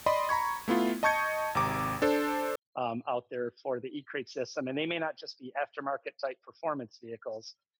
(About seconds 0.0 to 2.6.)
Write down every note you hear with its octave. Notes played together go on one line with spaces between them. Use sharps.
D5 D#5 B5 C6
A#5 B5 C#6 G#6
A3 B3 E4 F4
D#5 A5 C#6 G6 G#6 C#7
G#1 C3 A#5 D6
D4 A4 C5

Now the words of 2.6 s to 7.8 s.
um, out there for the eCrate system, and they may not just be aftermarket type performance vehicles